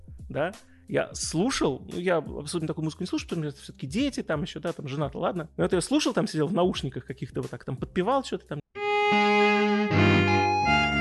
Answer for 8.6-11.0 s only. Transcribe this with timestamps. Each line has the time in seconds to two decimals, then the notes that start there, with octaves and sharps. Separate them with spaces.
8.79 G#4
9.12 G#3
9.91 E2 G2 D#3 F4
10.28 G#5
10.63 D2 F5